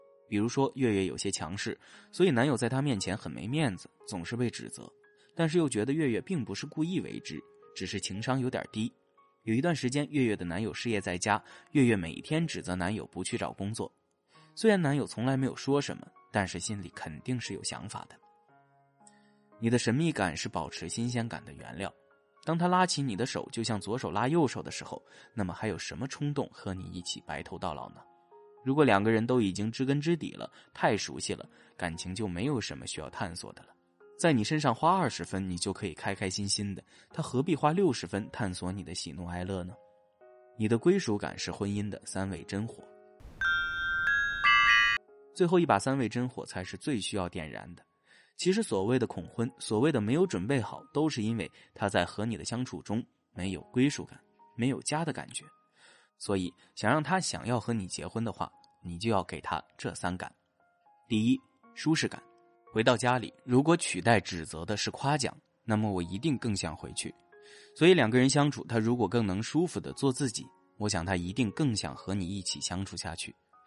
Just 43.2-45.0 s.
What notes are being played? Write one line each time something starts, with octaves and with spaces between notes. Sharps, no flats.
F6 G6
G#6
D6 G#6 B6 C7 E7 F#7
G#6 A#6 B6 D#7 F#7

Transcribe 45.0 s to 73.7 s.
最后一把三味真火才是最需要点燃的。其实所谓的恐婚，所谓的没有准备好，都是因为他在和你的相处中没有归属感，没有家的感觉。所以想让他想要和你结婚的话，你就要给他这三感：第一，舒适感。回到家里，如果取代指责的是夸奖。那么我一定更想回去，所以两个人相处，他如果更能舒服的做自己，我想他一定更想和你一起相处下去。